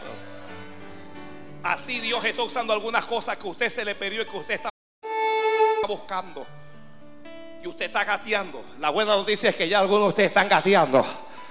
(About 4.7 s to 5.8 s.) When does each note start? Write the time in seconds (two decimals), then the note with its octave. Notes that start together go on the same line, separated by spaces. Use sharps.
5.07 A4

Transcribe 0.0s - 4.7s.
Así Dios está usando algunas cosas que usted se le perdió y que usted está